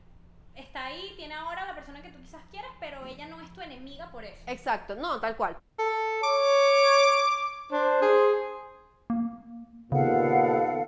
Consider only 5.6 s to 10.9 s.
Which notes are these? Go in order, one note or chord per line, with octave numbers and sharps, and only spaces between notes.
A4
C#5 D6
D4 C5
G#4
A#3
D#2 A#2 C#3 B3 A4 F5 F#5